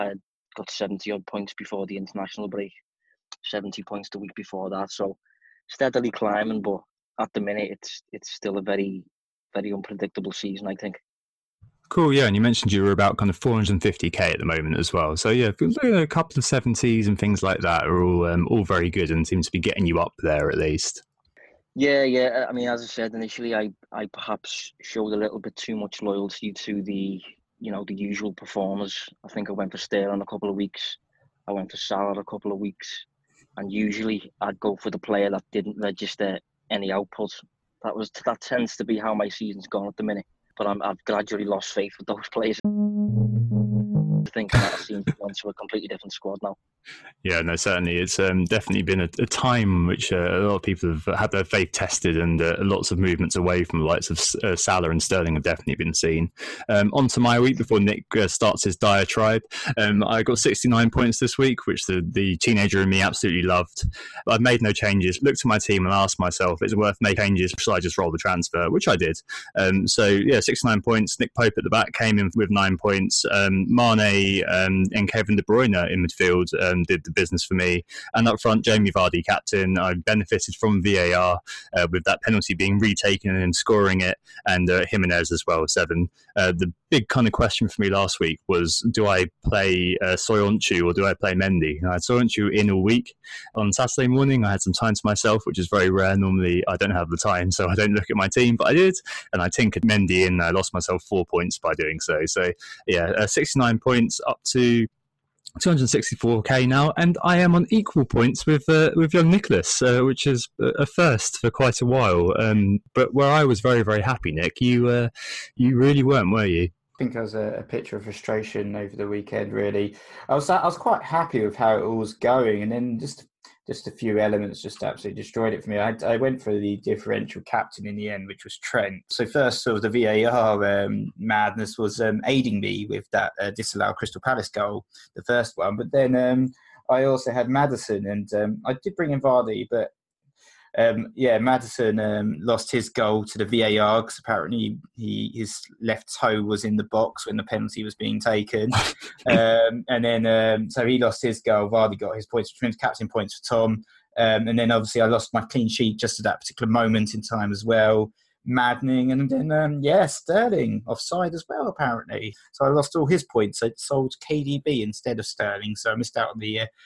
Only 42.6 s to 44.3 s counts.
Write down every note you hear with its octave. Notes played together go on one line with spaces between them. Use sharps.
G#3
A#2
G#3
D#3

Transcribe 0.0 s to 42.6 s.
I had got 70 odd points before the international break, 70 points the week before that. So steadily climbing, but at the minute it's it's still a very very unpredictable season. I think. Cool, yeah, and you mentioned you were about kind of 450k at the moment as well. So yeah, a couple of 70s and things like that are all um, all very good and seem to be getting you up there at least. Yeah, yeah. I mean, as I said initially, I I perhaps showed a little bit too much loyalty to the you know the usual performers. I think I went for Sterling a couple of weeks. I went for Salah a couple of weeks, and usually I'd go for the player that didn't register any output. That was that tends to be how my season's gone at the minute but i have gradually lost faith with those players.